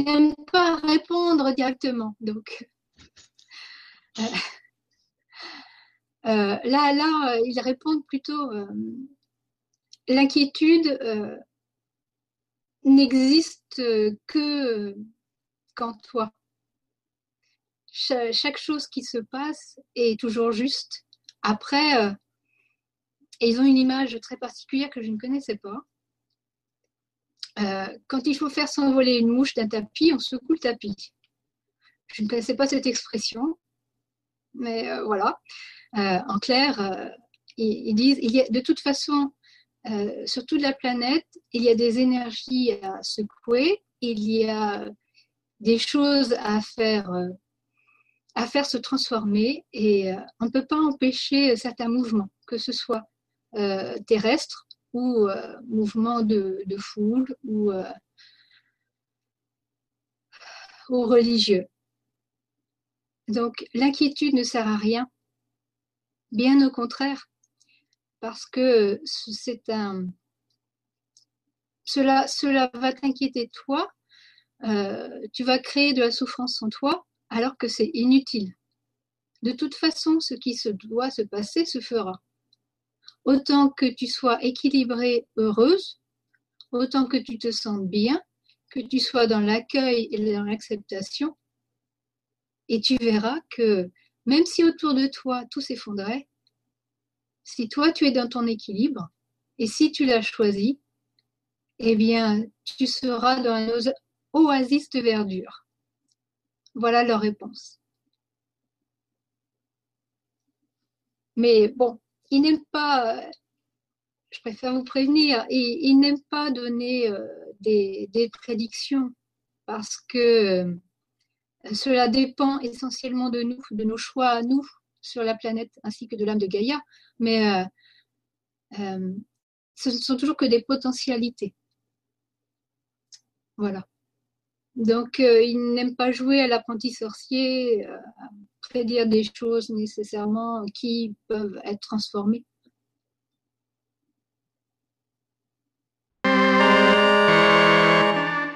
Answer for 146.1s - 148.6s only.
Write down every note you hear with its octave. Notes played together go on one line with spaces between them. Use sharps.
G3 C4 C5
G#3 D5 A#5
E3 C5 C#6
D4